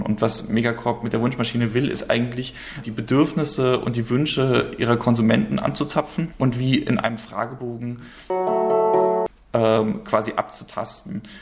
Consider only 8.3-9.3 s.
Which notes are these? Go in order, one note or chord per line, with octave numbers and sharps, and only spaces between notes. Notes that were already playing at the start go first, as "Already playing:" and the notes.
Already playing: F#3 F#5
A3
A3
F#3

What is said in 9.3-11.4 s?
ähm, quasi abzutasten.